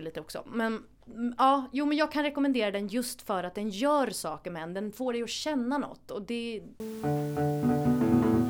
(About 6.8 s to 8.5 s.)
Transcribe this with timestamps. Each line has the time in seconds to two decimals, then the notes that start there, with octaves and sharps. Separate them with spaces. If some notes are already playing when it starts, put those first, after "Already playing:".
Already playing: A3
7.03 D3
7.36 D3
7.63 B2
7.69 D3
7.85 B2
8.01 A2
8.11 B2
8.22 A2
8.33 B2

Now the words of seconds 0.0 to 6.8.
ju lite också. Men mm, ja, jo men jag kan rekommendera den just för att den gör saker med en. Den får dig att känna något och det,